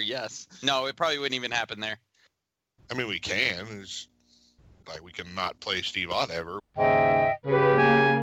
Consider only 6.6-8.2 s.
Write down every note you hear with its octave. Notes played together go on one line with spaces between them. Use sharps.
D#2 G#2 C#3 D#5 E5 G5
C#3 G4 B4
A#3 G#5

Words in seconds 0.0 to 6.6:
Yes. No, it probably wouldn't even happen there. I mean, we can. It's like we can not play Steve Ott ever.